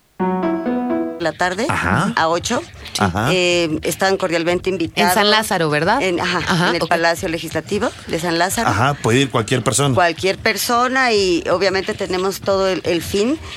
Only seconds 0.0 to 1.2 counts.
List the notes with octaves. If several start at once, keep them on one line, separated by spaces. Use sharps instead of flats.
F#3
E4
B3
E4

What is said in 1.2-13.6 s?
la tarde Ajá. a 8. Ajá. Eh, están cordialmente invitados. En San Lázaro, ¿verdad? En, ajá, Ajá, en el. Palacio Legislativo de San Lázaro. Ajá, puede ir cualquier persona. Cualquier persona y obviamente tenemos todo el, el fin